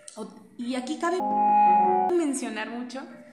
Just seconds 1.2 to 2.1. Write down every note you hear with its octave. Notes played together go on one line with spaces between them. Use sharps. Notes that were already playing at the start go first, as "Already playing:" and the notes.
Already playing: G#3 C4
G#4
G#4
F#3
F#4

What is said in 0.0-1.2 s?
Y aquí cabe